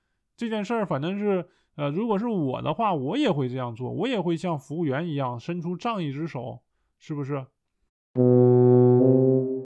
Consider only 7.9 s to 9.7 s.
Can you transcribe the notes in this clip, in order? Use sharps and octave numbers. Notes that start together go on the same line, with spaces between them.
B2
C3